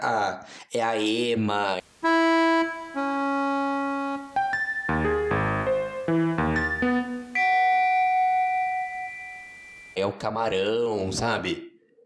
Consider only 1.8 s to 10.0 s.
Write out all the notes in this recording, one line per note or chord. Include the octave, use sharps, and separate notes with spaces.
E4
C#4
G5
A6
D#2
G#4
G#1
C5
E3
D#2
A6
B3
F#5 B6 D7